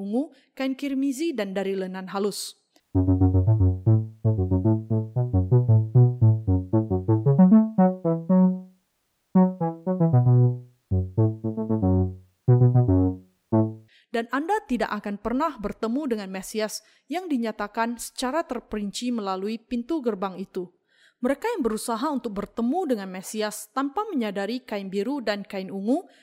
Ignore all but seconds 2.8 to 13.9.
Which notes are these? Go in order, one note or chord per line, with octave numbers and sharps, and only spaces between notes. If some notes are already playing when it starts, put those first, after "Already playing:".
F#2
F#2
F#2
F#2
A2
F#2
A2
A2
F#2
F#2
A2
A2
B2
F#2
B2
A2
B2
A2
F#2
A2
F#2
A2
C#3
F#3
A3
F#3
E3
F#3
F#3
E3
F#3
E3
B2
B2
F#2
A2
A2
A2
A2
F#2
B2
B2
B2
F#2
A2